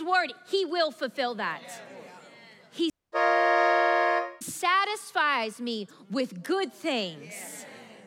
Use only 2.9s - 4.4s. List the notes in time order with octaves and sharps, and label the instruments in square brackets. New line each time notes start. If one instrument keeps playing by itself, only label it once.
[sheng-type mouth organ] F4 A#4 C#5 D#5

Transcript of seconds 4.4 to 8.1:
satisfies me with good things,